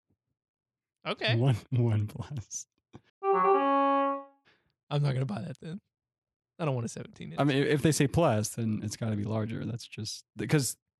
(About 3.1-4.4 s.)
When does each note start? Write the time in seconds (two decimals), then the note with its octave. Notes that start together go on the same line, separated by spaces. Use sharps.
3.23 G4
3.33 F#3
3.44 G4
3.54 C#4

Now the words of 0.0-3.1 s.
Okay. One one plus.